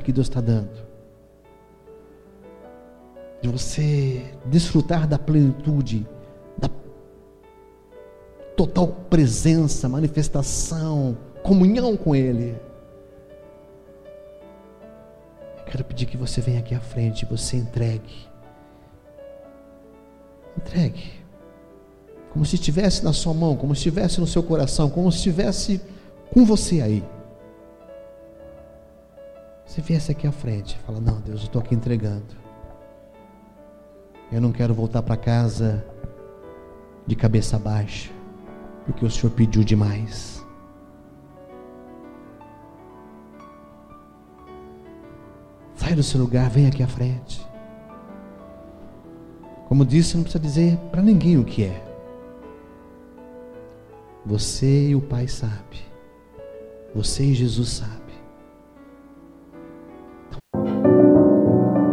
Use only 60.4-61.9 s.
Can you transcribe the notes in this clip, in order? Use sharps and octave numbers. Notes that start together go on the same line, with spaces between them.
C#2 C4 C5
C4 C5
B2 F#3 D4 D5
D4 D5
C#2 D#4 D#5
B2 F#3
D4 D5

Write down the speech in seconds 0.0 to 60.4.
que Deus está dando, de você desfrutar da plenitude, da total presença, manifestação, comunhão com Ele. Quero pedir que você venha aqui à frente e você entregue. Entregue. Como se estivesse na sua mão, como se estivesse no seu coração, como se estivesse com você aí. Você viesse aqui à frente fala: Não, Deus, eu estou aqui entregando. Eu não quero voltar para casa de cabeça baixa, porque o Senhor pediu demais. Sai do seu lugar, vem aqui à frente. Como disse, não precisa dizer para ninguém o que é. Você e o Pai sabe. Você e Jesus sabe. Então